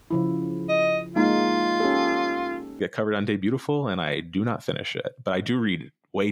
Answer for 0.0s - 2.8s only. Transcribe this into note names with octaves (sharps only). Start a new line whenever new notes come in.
C#3 F3 E4
D#5
G#3 A#3 D#4 F4
C#4 G4 A4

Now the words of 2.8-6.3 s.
get covered on Debutiful, and I do not finish it. But I do read way